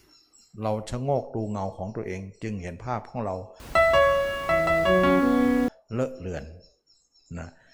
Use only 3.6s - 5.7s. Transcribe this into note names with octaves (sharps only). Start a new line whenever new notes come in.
E5
C#5
E3 E5
E5
F#3 C#5
C#4
B3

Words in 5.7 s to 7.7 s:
เลอะเลือนนะ